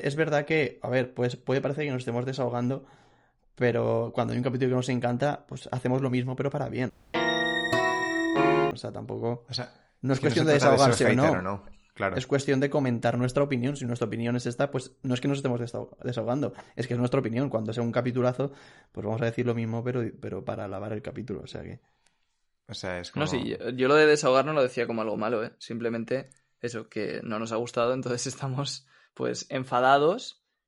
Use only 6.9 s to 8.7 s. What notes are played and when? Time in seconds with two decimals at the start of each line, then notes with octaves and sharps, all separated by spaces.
7.14 E3 A#3 F4 A#6
7.72 E4 F#4
8.36 D#2 C#3 F4